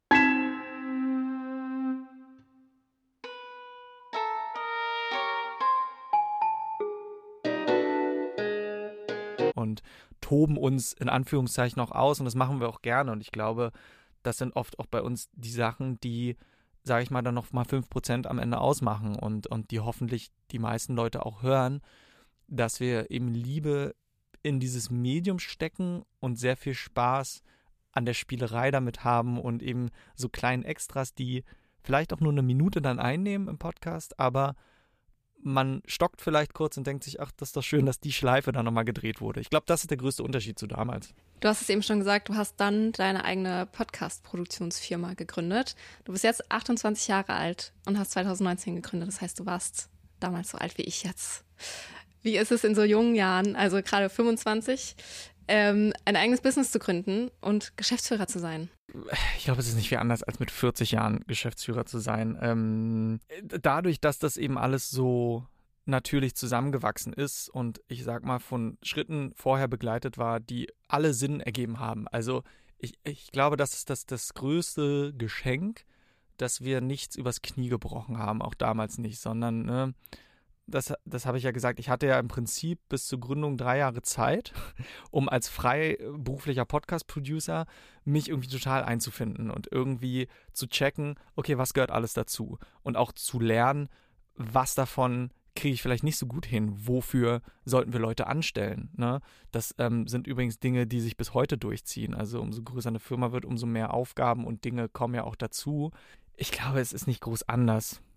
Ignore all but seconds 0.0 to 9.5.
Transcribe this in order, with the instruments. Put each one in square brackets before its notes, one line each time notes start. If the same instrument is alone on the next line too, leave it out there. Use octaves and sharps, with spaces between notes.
[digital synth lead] C4 [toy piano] D#4 [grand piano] G#6 B6 E7
[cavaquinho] B4
A4 E5 A#5
[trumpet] A#4 [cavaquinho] D#5
[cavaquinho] G4 C#5 C#6
C5 G#5
[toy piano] G#5
A5
G#4
[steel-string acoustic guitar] F2 G3 D#4
D4 E4 F#4 A4 B4
G#3
G#3
D#3 C4 F#4